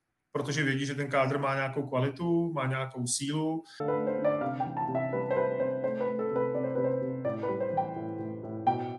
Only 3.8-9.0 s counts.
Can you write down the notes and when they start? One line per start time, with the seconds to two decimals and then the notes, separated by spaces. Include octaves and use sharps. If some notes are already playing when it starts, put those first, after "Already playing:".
Already playing: D3 A3 A4 F5
3.88 B4
3.94 A3
4.07 C5
4.19 D3
4.24 D5
4.41 C3 F5
4.60 G5
4.66 E3
4.77 A5
4.88 C3
4.95 E5
5.13 G3 B4
5.31 C5
5.36 G3 B4
5.59 C3 C5
5.84 A3 C5
6.01 B4
6.07 A3
6.19 A4
6.31 C3
6.36 B4
6.54 C3 D5
6.64 C5
6.75 C3 B4
6.84 C5
7.02 C3
7.25 A2 D5
7.43 B4
7.48 G3
7.60 C5
7.72 E3 G5
7.96 A2
8.19 A2
8.43 A2
8.66 B2 G5